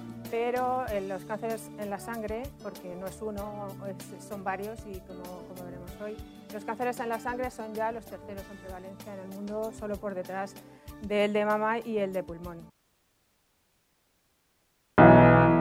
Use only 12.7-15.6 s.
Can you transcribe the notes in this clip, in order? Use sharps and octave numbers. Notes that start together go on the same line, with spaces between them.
B1 E3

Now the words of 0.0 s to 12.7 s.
pero en los cánceres en la sangre, porque no es uno, son varios y como, como veremos hoy, los cánceres en la sangre son ya los terceros en prevalencia en el mundo, solo por detrás del de mama y el de pulmón.